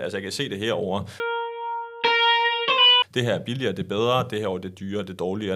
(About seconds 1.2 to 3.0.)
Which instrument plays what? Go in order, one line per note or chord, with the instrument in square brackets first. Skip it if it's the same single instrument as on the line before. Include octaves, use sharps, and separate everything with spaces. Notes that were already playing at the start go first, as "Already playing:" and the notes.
Already playing: [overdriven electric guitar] A#4
A#4
C5
B4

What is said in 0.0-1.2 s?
altså jeg kan se det herover.